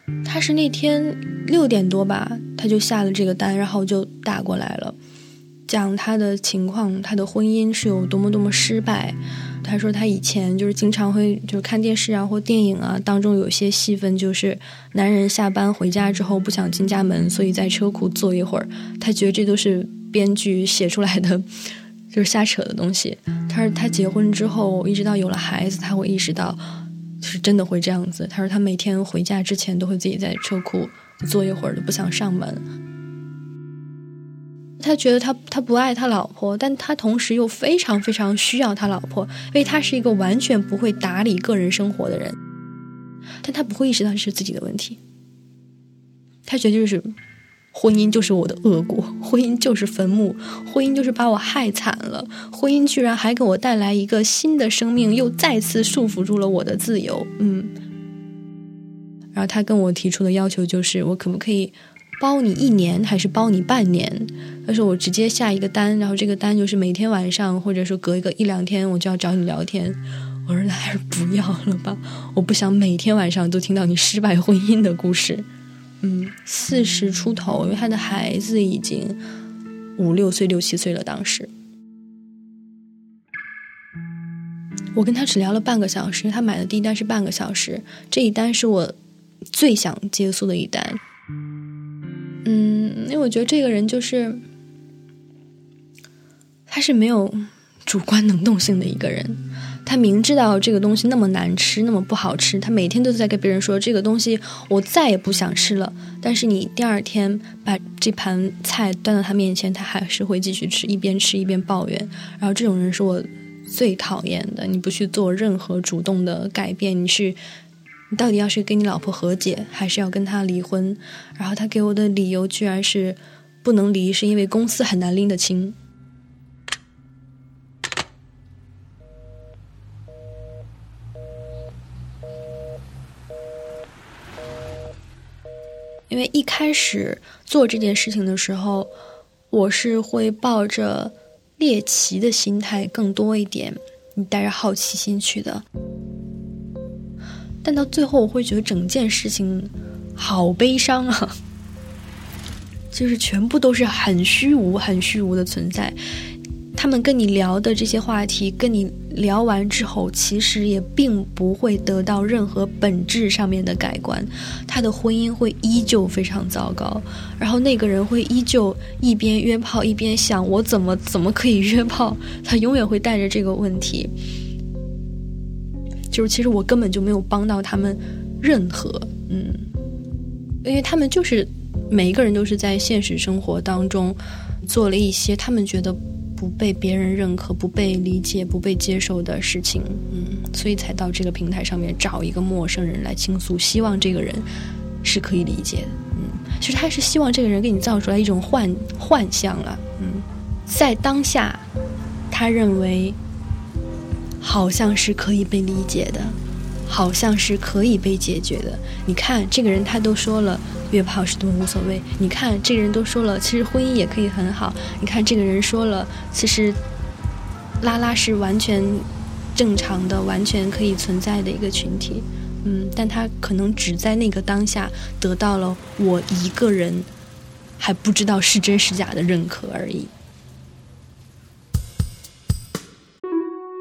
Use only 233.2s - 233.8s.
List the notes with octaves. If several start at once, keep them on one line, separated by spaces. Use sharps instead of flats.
F#4
E4
F#4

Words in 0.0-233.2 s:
他是那天六点多吧，他就下了这个单，然后就打过来了，讲他的情况，他的婚姻是有多么多么失败。他说他以前就是经常会就是看电视啊或电影啊当中有些戏份，就是男人下班回家之后不想进家门，所以在车库坐一会儿。他觉得这都是编剧写出来的，就是瞎扯的东西。他说他结婚之后，一直到有了孩子，他会意识到。是真的会这样子。他说他每天回家之前都会自己在车库坐一会儿，都不想上门。他觉得他他不爱他老婆，但他同时又非常非常需要他老婆，因为他是一个完全不会打理个人生活的人。但他不会意识到这是自己的问题。他觉得就是。婚姻就是我的恶果，婚姻就是坟墓，婚姻就是把我害惨了，婚姻居然还给我带来一个新的生命，又再次束缚住了我的自由。嗯，然后他跟我提出的要求就是，我可不可以包你一年还是包你半年？他说我直接下一个单，然后这个单就是每天晚上或者说隔一个一两天我就要找你聊天。我说那还是不要了吧，我不想每天晚上都听到你失败婚姻的故事。嗯，四十出头，因为他的孩子已经五六岁、六七岁了。当时我跟他只聊了半个小时，他买的第一单是半个小时，这一单是我最想结束的一单。嗯，因为我觉得这个人就是他是没有主观能动性的一个人。他明知道这个东西那么难吃，那么不好吃，他每天都在跟别人说这个东西我再也不想吃了。但是你第二天把这盘菜端到他面前，他还是会继续吃，一边吃一边抱怨。然后这种人是我最讨厌的。你不去做任何主动的改变，你是你到底要是跟你老婆和解，还是要跟他离婚？然后他给我的理由居然是不能离，是因为公司很难拎得清。因为一开始做这件事情的时候，我是会抱着猎奇的心态更多一点，你带着好奇心去的。但到最后，我会觉得整件事情好悲伤啊，就是全部都是很虚无、很虚无的存在。他们跟你聊的这些话题，跟你聊完之后，其实也并不会得到任何本质上面的改观。他的婚姻会依旧非常糟糕，然后那个人会依旧一边约炮一边想我怎么怎么可以约炮。他永远会带着这个问题，就是其实我根本就没有帮到他们任何，嗯，因为他们就是每一个人都是在现实生活当中做了一些他们觉得。不被别人认可、不被理解、不被接受的事情，嗯，所以才到这个平台上面找一个陌生人来倾诉，希望这个人是可以理解的，嗯，其实他是希望这个人给你造出来一种幻幻象了，嗯，在当下，他认为好像是可以被理解的。好像是可以被解决的。你看，这个人他都说了约炮是多无所谓。你看，这个人都说了，其实婚姻也可以很好。你看，这个人说了，其实拉拉是完全正常的，完全可以存在的一个群体。嗯，但他可能只在那个当下得到了我一个人还不知道是真是假的认可而已。